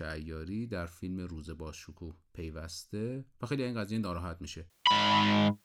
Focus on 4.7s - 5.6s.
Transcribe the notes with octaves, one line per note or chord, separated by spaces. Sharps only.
G#2 B5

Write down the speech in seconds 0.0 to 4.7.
ایاری در فیلم روز باشکوه پیوسته و خیلی این قضیه ناراحت میشه.